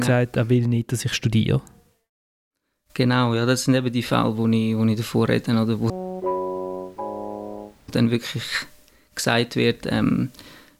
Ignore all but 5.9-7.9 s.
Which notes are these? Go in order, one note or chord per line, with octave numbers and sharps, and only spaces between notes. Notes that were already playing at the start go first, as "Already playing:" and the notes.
Already playing: F#3
F#2 F#4 C#5 B5
G#2 F#4 C#5 G#5 B5